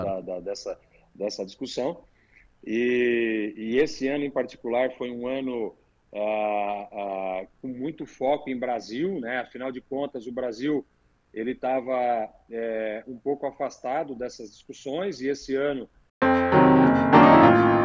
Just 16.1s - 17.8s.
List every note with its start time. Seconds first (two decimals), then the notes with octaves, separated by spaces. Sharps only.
16.22 F2 C4
16.52 C3 D#3 F#3
16.83 F#1
17.13 F#2 D#3 F#3 A#3 D4
17.23 D#4
17.33 E4
17.43 A1 F4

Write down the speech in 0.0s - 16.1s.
da, da, dessa, dessa discussão, e, e, esse ano em particular foi um ano ah, ah, com muito foco em Brasil, né? Afinal de contas, o Brasil ele estava é, um pouco afastado dessas discussões e esse ano